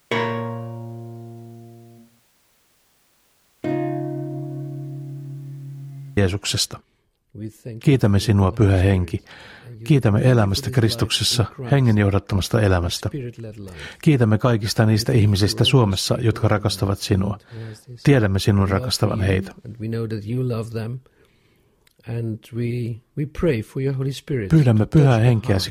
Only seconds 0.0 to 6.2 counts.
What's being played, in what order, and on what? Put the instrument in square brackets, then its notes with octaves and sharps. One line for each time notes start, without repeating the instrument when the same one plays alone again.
[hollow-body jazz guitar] A#2 A#4 C#5 B5
[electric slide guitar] C#3 [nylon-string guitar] D#4 [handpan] F4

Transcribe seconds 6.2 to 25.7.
Jeesuksesta. Kiitämme sinua, Pyhä Henki, Kiitämme elämästä Kristuksessa, hengen johdattamasta elämästä. Kiitämme kaikista niistä ihmisistä Suomessa, jotka rakastavat sinua. Tiedämme sinun rakastavan heitä. Pyydämme pyhää henkeäsi